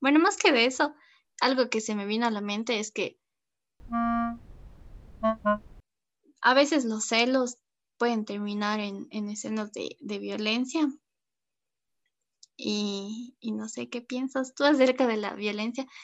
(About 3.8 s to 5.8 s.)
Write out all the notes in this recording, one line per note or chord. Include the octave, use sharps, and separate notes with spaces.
A#3
A3
G#3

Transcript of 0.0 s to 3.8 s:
Bueno, más que de eso, algo que se me vino a la mente es que